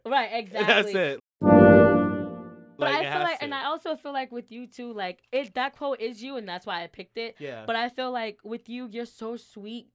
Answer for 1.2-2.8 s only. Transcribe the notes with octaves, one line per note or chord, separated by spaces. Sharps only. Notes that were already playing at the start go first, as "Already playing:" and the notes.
A1 G2 F3 A#3 D4